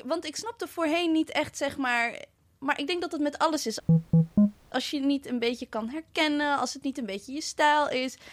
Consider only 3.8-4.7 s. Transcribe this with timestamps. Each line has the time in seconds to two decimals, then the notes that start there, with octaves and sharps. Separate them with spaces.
3.89 E3
4.13 E3
4.37 G#3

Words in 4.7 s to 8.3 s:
Als je niet een beetje kan herkennen, als het niet een beetje je stijl is,